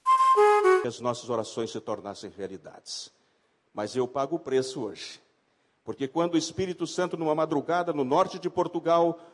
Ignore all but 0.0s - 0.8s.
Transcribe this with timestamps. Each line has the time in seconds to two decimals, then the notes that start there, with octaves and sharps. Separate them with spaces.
0.06 C6
0.18 C6
0.36 G#4
0.63 F#4